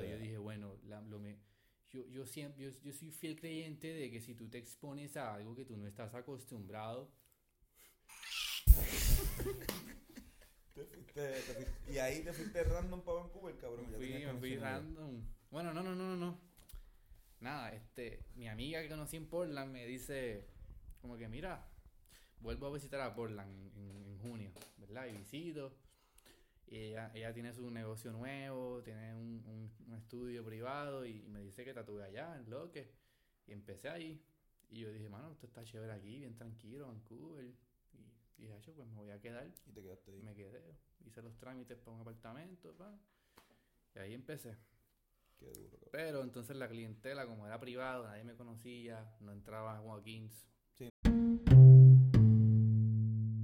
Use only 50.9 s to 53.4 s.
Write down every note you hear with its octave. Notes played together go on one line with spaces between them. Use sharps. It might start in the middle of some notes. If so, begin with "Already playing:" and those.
A#3
C3 D#3
A2